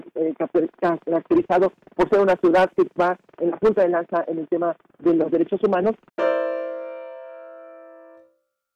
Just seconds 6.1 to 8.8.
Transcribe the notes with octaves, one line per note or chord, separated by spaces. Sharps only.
E4 A#4 C5 D5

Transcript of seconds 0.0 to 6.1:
eh, caracter- caracterizado por ser una ciudad que va en la punta de lanza en el tema de los derechos humanos.